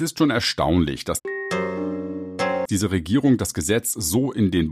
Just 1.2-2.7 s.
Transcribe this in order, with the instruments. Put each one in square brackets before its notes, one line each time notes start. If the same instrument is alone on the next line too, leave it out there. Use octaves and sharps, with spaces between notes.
[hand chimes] G4 A#6
[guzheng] F#2 C5
[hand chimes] D4
[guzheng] F#3 C4 C#4 [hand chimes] C5 C7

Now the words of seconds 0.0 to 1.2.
ist schon erstaunlich, dass